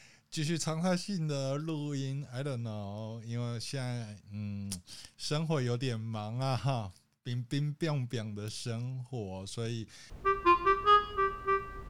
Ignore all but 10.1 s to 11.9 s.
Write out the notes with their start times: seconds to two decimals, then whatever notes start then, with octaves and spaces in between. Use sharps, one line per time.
10.25 G4
10.46 F4
10.66 G4
10.86 G#4
11.17 G4
11.47 G4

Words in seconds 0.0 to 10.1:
继续常态性的录音。I don't know，因为现在嗯，生活有点忙啊，哈，冰冰冰冰的生活，所以